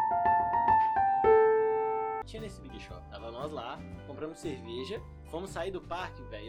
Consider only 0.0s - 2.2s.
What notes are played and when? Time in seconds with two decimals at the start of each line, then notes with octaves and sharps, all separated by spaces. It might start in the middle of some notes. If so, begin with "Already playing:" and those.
Already playing: A5 A#5
0.11 F5
0.25 A5
0.40 A5
0.53 A#5
0.68 A5
0.96 G5
1.24 A4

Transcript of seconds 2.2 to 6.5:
tinha nesse Big Shopping. Tava nós lá, compramos cerveja, fomos sair do parque, velho.